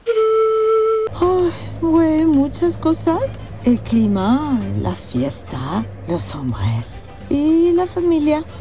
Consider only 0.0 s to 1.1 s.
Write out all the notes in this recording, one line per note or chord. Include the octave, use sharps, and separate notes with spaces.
A#4
A4